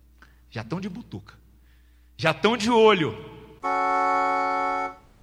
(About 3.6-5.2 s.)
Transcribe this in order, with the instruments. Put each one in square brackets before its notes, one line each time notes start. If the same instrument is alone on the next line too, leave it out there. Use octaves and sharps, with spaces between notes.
[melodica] C#4 F#4 A4 C#6